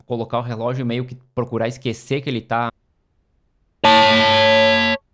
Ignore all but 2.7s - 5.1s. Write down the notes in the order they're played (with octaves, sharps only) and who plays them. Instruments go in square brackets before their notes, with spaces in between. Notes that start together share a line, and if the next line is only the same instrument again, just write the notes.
[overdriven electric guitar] C#5 A5